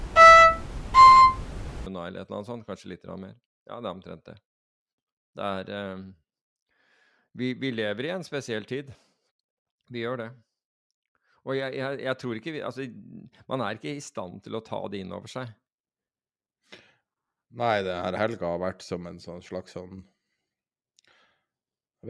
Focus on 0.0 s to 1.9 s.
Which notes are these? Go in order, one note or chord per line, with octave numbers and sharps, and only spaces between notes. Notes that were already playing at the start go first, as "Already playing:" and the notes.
E5
C6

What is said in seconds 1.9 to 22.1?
unna eller et eller annet sånt? Kanskje litt mer. Ja, det er omtrent det. Det er eh, vi, vi lever i en spesiell tid. Vi gjør det. Og jeg, jeg, jeg tror ikke vi Altså, man er ikke i stand til å ta det inn over seg. Nei, det her helga har vært som en sånn slags sånn Jeg